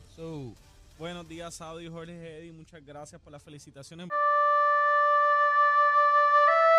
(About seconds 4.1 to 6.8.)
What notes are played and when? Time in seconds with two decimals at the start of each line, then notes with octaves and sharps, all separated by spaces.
4.11 D5
6.48 E5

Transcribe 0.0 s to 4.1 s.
So, Buenos días, Saudi, Jorge Eddy. Muchas gracias por las felicitaciones.